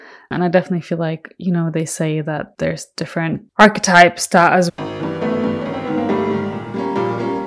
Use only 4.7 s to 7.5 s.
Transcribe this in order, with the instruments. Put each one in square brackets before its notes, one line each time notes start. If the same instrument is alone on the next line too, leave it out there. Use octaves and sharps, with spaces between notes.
[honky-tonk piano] G#1
G2 E3
[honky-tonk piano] G#1 [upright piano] A3 B3
[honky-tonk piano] G2 E3
[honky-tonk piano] G#1 [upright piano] C#4
[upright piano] C4
[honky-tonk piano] G#2 D#3 [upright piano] B3
[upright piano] A#3
[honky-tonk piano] G#1 [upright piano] G3 A3
[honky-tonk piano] G#2 D#3
A#2
G3 A#3 C#4
[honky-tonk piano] A#2 [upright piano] F3 G3
[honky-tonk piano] G3 A#3 C#4